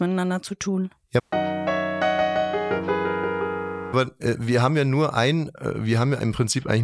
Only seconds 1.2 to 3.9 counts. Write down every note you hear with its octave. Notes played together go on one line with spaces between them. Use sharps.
F#2 D#3 F#3 D#5 F#5
C#5 E5
D#5 F#5
D#5 F#5
D#5 F#5
G#4
F#2 E3 A#4
G#4 B4
A#4
A#4
G#4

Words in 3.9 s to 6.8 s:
aber äh, wir haben ja nur ein, äh, wir haben ja im Prinzip eigentlich